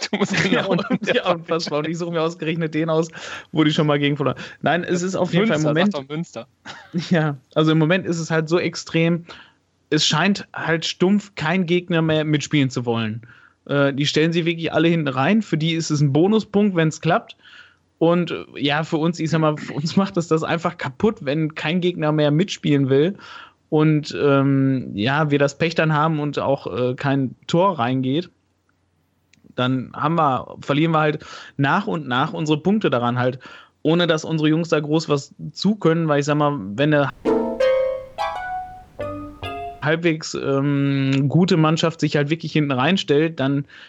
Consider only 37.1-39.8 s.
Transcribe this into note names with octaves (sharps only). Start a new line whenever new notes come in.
A#3 C4 D#4 E4 A4 A#4
C5 C#5 D#5 A#5 C6 C#6
E5 G5 G#5 B5 C#6 D6
F#5
G1 D4 D#6
F#2 G#4 F5 E7